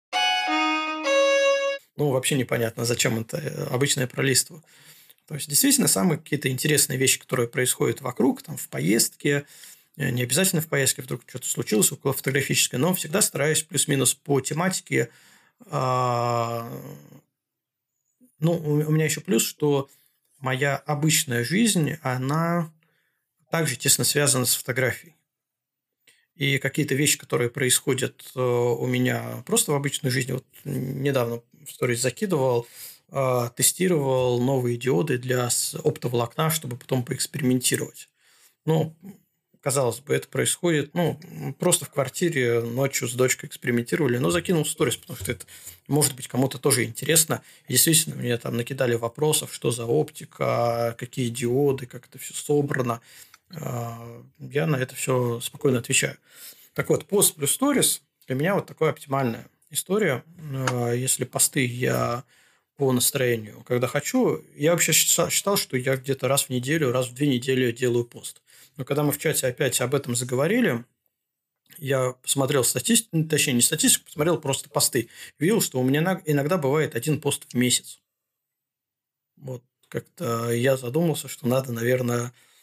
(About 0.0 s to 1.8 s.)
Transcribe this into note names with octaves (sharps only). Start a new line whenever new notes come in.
F#5 G#5
D#4
C#5